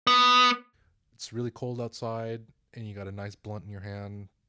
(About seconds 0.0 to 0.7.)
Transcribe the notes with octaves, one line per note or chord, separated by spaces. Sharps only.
B3